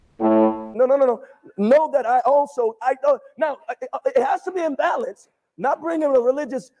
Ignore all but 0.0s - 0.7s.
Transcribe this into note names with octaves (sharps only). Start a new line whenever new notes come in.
A2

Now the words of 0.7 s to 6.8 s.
No, no, no, no. Know that I also I uh, now it has to be in balance. Not bringing a religious